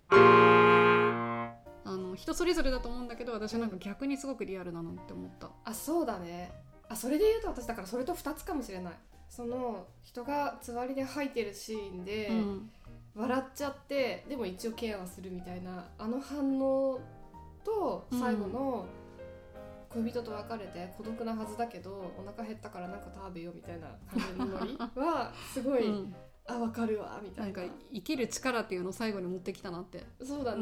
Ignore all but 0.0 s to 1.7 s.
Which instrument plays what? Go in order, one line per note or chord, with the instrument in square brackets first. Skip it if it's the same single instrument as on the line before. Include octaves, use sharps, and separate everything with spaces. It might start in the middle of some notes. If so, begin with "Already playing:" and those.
[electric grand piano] A#2 C6 C#6 [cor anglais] F3 [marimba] G4 [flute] G#4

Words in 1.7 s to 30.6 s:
あの人それぞれだと思うんだけど私はなんか逆にすごくリアルだなって思った。あそうだね。あそれで言うと私だからそれと2つかもしれないその人がつわりで吐いてるシーンで、うん。笑っちゃってでも一応ケアはするみたいなあの反応と最後の恋人と別れて孤独なはずだけどお腹減ったからなんか食べようみたいな感じのノリはすごい、うん。あわかるわみたな。いんなか生きる力っていうのを最後に持ってきたなって、そうだね。